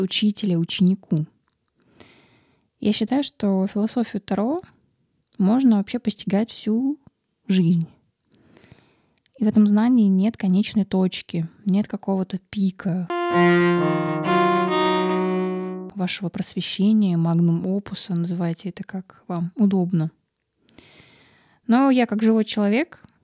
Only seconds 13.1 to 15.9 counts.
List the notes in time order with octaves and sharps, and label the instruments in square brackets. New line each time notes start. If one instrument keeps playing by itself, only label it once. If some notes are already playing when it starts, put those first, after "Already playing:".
Already playing: [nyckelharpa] F4
[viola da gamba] F3
D#3
[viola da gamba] F#3 [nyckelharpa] F4
[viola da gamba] F#3 [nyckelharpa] D#4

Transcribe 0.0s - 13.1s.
учителя ученику. Я считаю, что философию Таро можно вообще постигать всю жизнь. И в этом знании нет конечной точки, нет какого-то пика